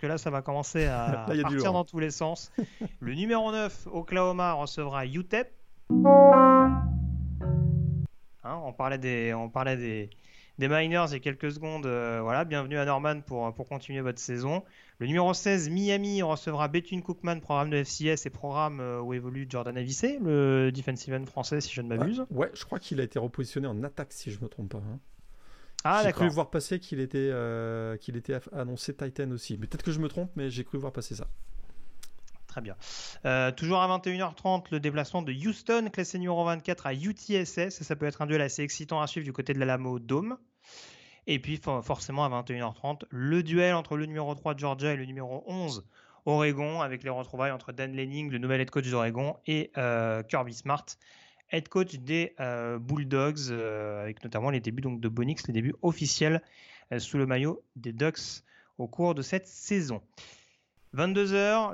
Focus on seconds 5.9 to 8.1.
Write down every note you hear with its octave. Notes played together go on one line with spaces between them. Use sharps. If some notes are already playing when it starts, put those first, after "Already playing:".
Already playing: B2 F#3 B3 D#4
C#4
C4
D2 C3 F3
F#2 C#3 E3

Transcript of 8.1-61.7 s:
Hein, on parlait des, on parlait des, des Miners a quelques secondes. Euh, voilà, bienvenue à Norman pour, pour continuer votre saison. Le numéro 16, Miami, recevra Bethune Cookman, programme de FCS et programme euh, où évolue Jordan Avicé, le defensive end français, si je ne m'abuse. Ouais, je crois qu'il a été repositionné en attaque, si je ne me trompe pas. Hein. Ah, j'ai cru voir passer qu'il était, euh, qu'il était annoncé Titan aussi. Peut-être que je me trompe, mais j'ai cru voir passer ça. Très bien. Euh, toujours à 21h30, le déplacement de Houston, classé numéro 24 à UTSS. Ça peut être un duel assez excitant à suivre du côté de l'Alamo Dome. Et puis forcément à 21h30, le duel entre le numéro 3 de Georgia et le numéro 11 Oregon, avec les retrouvailles entre Dan Lenning, le nouvel head coach d'Oregon, et euh, Kirby Smart, head coach des euh, Bulldogs, avec notamment les débuts donc, de Bonix, les débuts officiels sous le maillot des Ducks au cours de cette saison. 22h,